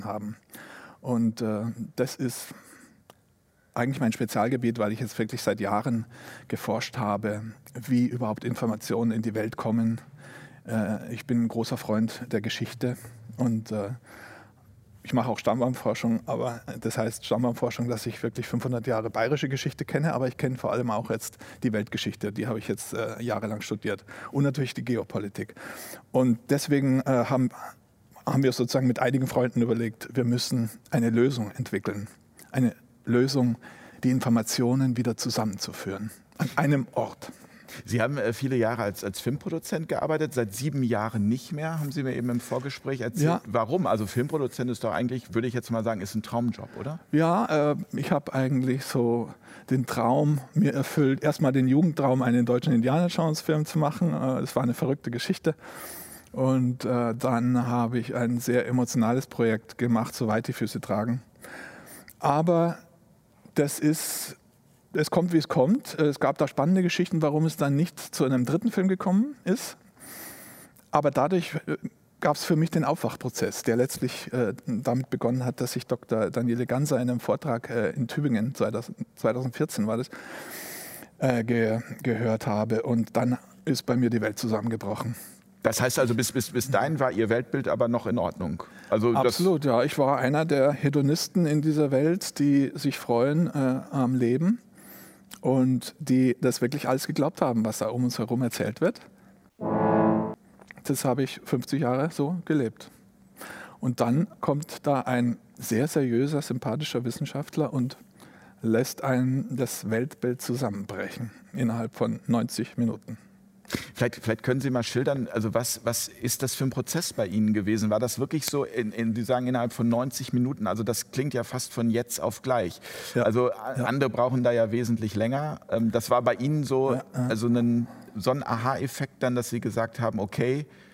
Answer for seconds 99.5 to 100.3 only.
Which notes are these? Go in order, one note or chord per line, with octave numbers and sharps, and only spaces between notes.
F2 A2 E3 G#3 A3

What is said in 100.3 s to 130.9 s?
Das habe ich 50 Jahre so gelebt. Und dann kommt da ein sehr seriöser, sympathischer Wissenschaftler und lässt einen das Weltbild zusammenbrechen innerhalb von 90 Minuten. Vielleicht, vielleicht können Sie mal schildern, also was, was ist das für ein Prozess bei Ihnen gewesen? War das wirklich so, in, in, Sie sagen innerhalb von 90 Minuten, also das klingt ja fast von jetzt auf gleich. Ja. Also ja. andere brauchen da ja wesentlich länger. Ähm, das war bei Ihnen so, ja. also ein, so ein Aha-Effekt dann, dass Sie gesagt haben, okay,